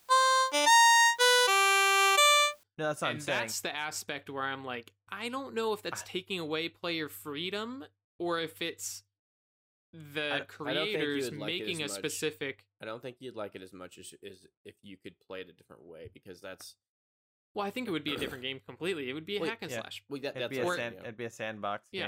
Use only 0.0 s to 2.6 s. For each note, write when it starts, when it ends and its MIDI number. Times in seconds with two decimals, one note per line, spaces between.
0.10 0.45 72
0.53 0.62 62
0.66 1.10 82
1.20 1.45 71
1.48 2.17 67
2.18 2.46 74